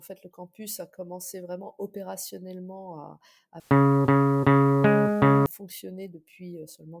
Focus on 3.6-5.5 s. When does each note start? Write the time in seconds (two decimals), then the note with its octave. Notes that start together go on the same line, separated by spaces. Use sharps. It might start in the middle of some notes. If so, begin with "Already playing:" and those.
3.71 C#3
4.08 C#3
4.47 C#3
4.84 G#3
5.22 C#3